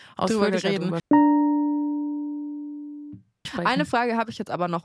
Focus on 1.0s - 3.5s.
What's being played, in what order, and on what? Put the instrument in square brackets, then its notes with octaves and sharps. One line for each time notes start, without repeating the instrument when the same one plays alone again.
[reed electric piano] D4 A#5